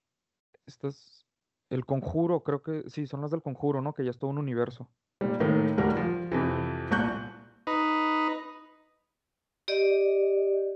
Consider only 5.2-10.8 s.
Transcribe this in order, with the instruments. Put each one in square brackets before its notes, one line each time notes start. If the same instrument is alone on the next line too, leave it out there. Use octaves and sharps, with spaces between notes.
[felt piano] A#2 G3
A2 D#3 A3 A#3
D#1 D2 G3 A#4
F3
F2 C3 E3
C2 A#2 C#6 F#6 G6
[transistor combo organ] D#4 B4
[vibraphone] G4 D5 D#5